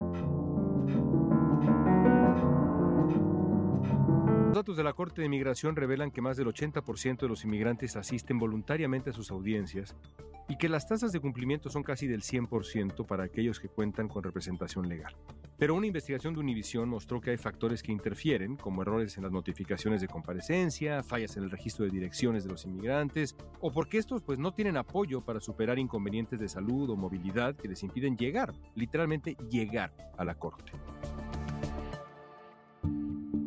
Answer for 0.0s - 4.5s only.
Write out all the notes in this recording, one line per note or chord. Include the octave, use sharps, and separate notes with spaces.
F2
G1
D3
G3
C#3
D#2
E3
D#2
D3
D#2
F#3
B3
F2
G1
D3
F3
D#3
G2
F#3
G2
C3
C#2
E3
A3